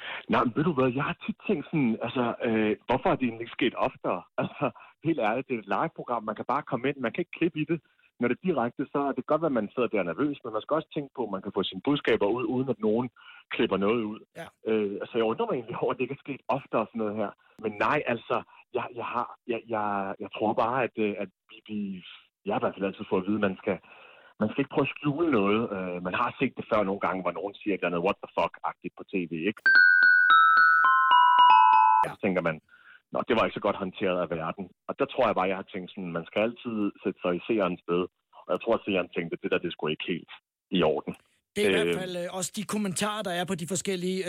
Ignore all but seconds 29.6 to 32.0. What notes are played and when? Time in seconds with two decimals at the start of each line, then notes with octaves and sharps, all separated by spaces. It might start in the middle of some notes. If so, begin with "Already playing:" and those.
29.66 G6
29.75 F#6
30.03 F#6
30.30 E6
30.57 F#6
30.84 C6
31.11 B5
31.39 B5
31.50 A5
31.73 A5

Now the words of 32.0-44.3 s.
Ja. Og så tænker man, Nå, det var ikke så godt håndteret af verden. Og der tror jeg bare, jeg har tænkt sådan, man skal altid sætte sig i seerens sted. Og jeg tror, at seeren tænkte, det der, det skulle ikke helt i orden. Det er i Øh, hvert fald øh, også de kommentarer, der er på de forskellige